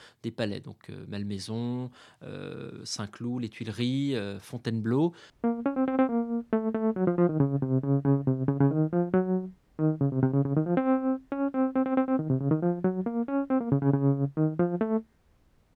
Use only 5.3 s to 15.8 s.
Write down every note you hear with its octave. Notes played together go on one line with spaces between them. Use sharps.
A#3
C#4
C4
C4
C4
A#3
A3
A3
F#3
F3
F3
D#3
C#3
C3
C#3
C#3
C3
C#3
C#3
D#3
F3
F#3
D#3
C#3
C3
C3
C#3
C#3
D#3
F3
C4
C#4
C4
C4
C4
C4
C4
D#3
C3
C#3
D#3
F3
F#3
A#3
C#4
C4
A#3
C#3
C#3
C#3
D#3
F3
A3